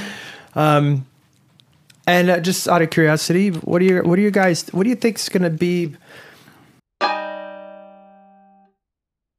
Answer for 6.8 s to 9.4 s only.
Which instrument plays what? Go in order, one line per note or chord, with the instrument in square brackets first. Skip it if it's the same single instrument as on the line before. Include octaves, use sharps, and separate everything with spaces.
[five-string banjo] G3 D#4 D#5 G#5